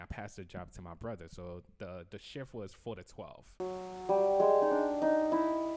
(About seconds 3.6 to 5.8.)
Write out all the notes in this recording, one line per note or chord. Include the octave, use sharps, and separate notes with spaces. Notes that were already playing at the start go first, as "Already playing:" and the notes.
Already playing: F#3
G3
G#3
D#4
D4
D#4
E4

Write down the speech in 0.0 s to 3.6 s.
I passed the job to my brother, so the the shift was four to twelve.